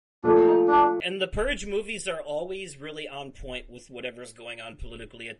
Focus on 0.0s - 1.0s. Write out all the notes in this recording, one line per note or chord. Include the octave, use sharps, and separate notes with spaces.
A#2 F3 A3 D4
D#4
D4